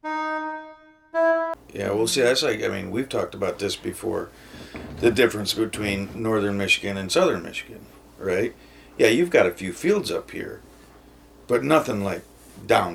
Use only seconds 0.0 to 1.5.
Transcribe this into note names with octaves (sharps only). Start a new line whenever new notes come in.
D#4
E4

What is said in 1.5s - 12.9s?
yeah. Well, see, that's like I mean, we've talked about this before. The difference between northern Michigan and southern Michigan, right? Yeah, you've got a few fields up here, but nothing like down